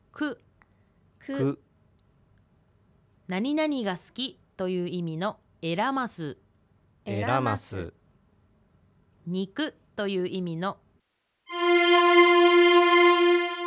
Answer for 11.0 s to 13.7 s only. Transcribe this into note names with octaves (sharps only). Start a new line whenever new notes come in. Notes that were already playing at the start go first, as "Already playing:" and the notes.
F4 C6